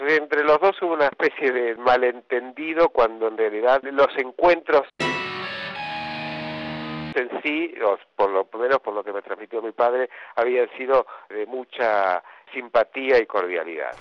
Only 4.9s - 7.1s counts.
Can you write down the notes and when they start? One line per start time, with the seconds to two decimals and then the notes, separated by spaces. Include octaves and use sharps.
5.00 G3 F#4 E5 B5
5.42 G3 C#5
5.76 D#2 G#5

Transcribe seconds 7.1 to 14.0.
en sí, por lo menos por lo que me transmitió mi padre, habían sido de mucha simpatía y cordialidad.